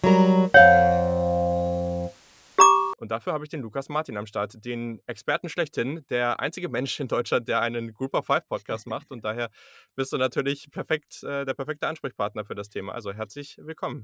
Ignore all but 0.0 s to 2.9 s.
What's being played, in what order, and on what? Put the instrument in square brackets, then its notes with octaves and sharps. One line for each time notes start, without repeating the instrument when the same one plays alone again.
[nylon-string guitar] F#3 G3 A#4
[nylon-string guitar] F2 F5 F#5 [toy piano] C#5
[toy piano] G4 A#5 D6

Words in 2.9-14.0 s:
Und dafür habe ich den Lukas Martin am Start, den Experten schlechthin, der einzige Mensch in Deutschland, der einen Group of Five Podcast macht. Und daher bist du natürlich perfekt, äh, der perfekte Ansprechpartner für das Thema. Also herzlich willkommen.